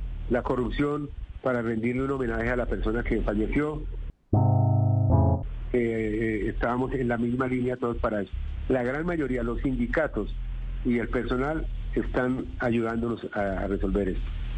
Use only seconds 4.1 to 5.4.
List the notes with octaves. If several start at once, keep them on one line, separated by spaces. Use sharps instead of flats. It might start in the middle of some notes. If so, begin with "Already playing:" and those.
G#2 C3
F2 A2 C#3